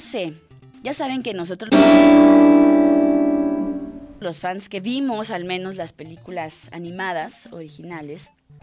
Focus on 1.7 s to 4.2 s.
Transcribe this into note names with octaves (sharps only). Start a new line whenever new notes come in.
F#3 G3 A#3 C#4 D4 E4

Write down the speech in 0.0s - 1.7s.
sé. Ya saben que nosotros